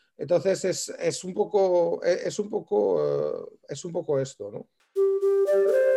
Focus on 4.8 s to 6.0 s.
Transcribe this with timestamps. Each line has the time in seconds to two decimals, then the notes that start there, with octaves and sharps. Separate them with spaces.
4.96 G4
5.21 G4
5.46 D5
5.67 A4
5.72 C5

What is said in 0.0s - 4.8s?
Entonces es, es, un poco, es, un poco, eh, es un poco esto, ¿no?